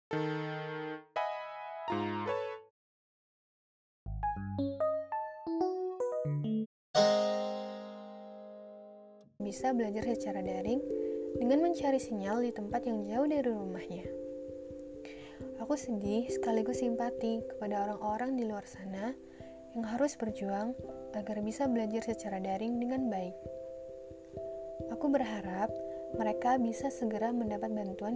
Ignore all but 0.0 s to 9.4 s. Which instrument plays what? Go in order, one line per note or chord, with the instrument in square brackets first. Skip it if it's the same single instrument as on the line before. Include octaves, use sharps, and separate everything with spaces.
[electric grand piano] D#3 A4
D#5 E5 F#5 G#5 B5
G#2 F4 A#5
A4 B4 C#5 A5
[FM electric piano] G#1
G#5
G2
C#4
D#5
A5
E4
F#4
B4
D#5
D3
A3
[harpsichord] G#3 C4 A#4 D#5 F#5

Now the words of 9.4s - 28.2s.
bisa belajar secara daring dengan mencari sinyal di tempat yang jauh dari rumahnya. Aku sedih sekaligus simpati kepada orang-orang di luar sana yang harus berjuang agar bisa belajar secara daring dengan baik. Aku berharap mereka bisa segera mendapat bantuan